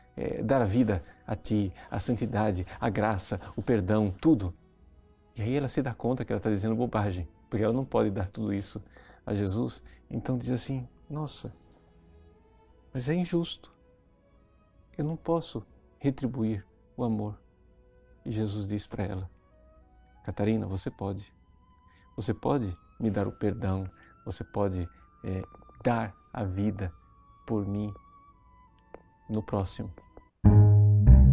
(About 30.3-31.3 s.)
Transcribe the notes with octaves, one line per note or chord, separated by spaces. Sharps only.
G#2
C2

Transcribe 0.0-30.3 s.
é, dar a vida a ti, a santidade, a graça, o perdão, tudo. E aí ela se dá conta que ela está dizendo bobagem, porque ela não pode dar tudo isso a Jesus. Então diz assim: Nossa, mas é injusto. Eu não posso retribuir o amor. E Jesus diz para ela: Catarina, você pode. Você pode me dar o perdão, você pode é, dar a vida por mim no próximo,